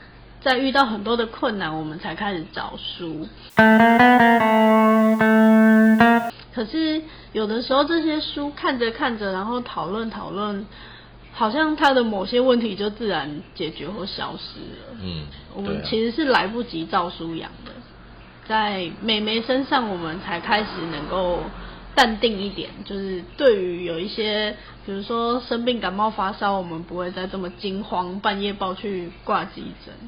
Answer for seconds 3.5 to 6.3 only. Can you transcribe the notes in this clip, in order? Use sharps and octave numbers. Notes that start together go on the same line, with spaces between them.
A3
A#3
B3
A#3
A3
A3
A#3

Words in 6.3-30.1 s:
可是有的时候这些书看着看着，然后讨论讨论，好像他的某些问题就自然解决或消失了。嗯，我们其实是来不及照书养的，在美眉身上，我们才开始能够淡定一点，就是对于有一些，比如说生病、感冒、发烧，我们不会再这么惊慌，半夜抱去挂急诊。